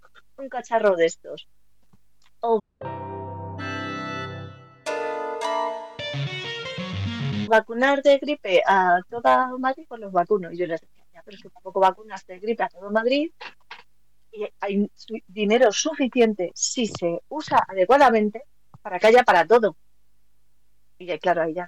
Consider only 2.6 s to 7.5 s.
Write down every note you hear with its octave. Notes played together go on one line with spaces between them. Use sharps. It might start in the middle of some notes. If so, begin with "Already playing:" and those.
G2 C3 E3 C5 A#5
C4 D4 E5 A5 F#6
B3 D4 F4 A4 A#4 D#5
A#3 D4 E5 B5
D5
C#3
F#4
A#4
C5
F#3
G2
A#3
C#2
G#2